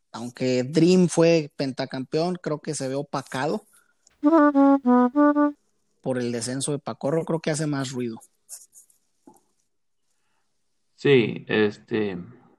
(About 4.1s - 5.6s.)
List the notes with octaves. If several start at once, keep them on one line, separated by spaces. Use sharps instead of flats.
D4
E4
D4
C#4
B3
D4
D4